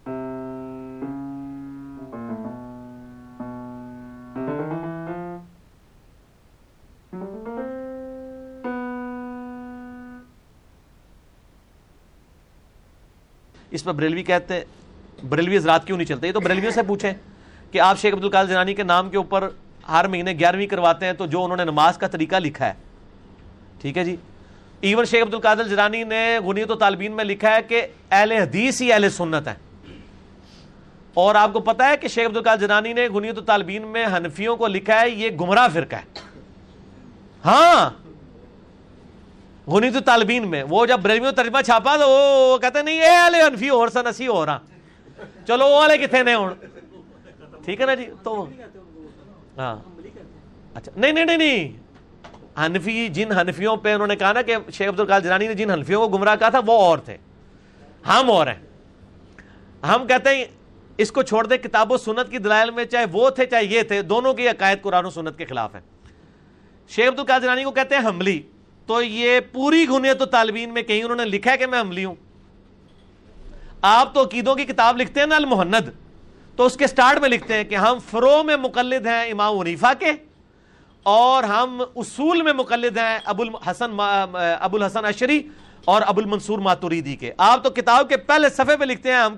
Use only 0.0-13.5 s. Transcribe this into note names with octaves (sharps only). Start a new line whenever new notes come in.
C3
C#3
C3
A#2
A2
B2
B2
C3
D3
D#3
E3
E3
F3
F#3
G3
A3
A#3
C4
B3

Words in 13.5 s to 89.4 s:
اس پر بریلوی کہتے، بریلوی حضرات کیوں نہیں چلتے؟ یہ تو بریلویوں سے پوچھیں کہ آپ شیخ عبد القادر جنانی کے نام کے اوپر ہر مہینے گیارہویں کرواتے ہیں تو جو انہوں نے نماز کا طریقہ لکھا ہے۔ ٹھیک ہے جی؟ ایون شیخ عبد القادر جرانی نے غنیت و طالبین میں لکھا ہے کہ اہل حدیث ہی اہل سنت ہے اور آپ کو پتا ہے کہ شیخ عبد القال جنانی نے غنیت و طالبین میں حنفیوں کو لکھا ہے، یہ گمراہ فرقہ ہے۔ ہاں۔ غنیت و طالبین میں، وہ جب بریلوی ترجمہ چھاپا تو وہ کہتے ہیں، نہیں، اے والے حنفی اور سن اسی ہو رہا۔ چلو، وہ والے کتنے نے ہوں؟ ٹھیک ہے نا جی؟ تو ہاں۔ اچھا نہیں نہیں نہیں حنفی جن حنفیوں پہ انہوں نے کہا نا کہ شیخ عبد القال جنانی نے جن حنفیوں کو گمراہ کہا تھا وہ اور تھے۔ ہم اور ہیں۔ ہم کہتے ہیں اس کو چھوڑ دے کتاب و سنت کی دلائل میں چاہے وہ تھے چاہے یہ تھے دونوں کی عقائد قرآن و سنت کے خلاف ہے شیخ عبد القال جنانی کو کہتے ہیں حملی۔ تو یہ پوری گنیت و طالبین میں کہیں انہوں نے لکھا ہے کہ میں حملی ہوں۔ آپ تو عقیدوں کی کتاب لکھتے ہیں نا المحند تو اس کے سٹارٹ میں لکھتے ہیں کہ ہم فرو میں مقلد ہیں امام ونیفا کے اور ہم اصول میں مقلد ہیں ابو الحسن ابو الحسن اشری اور ابو المنصور ماتوریدی کے۔ آپ تو کتاب کے پہلے صفحے پہ لکھتے ہیں، ہم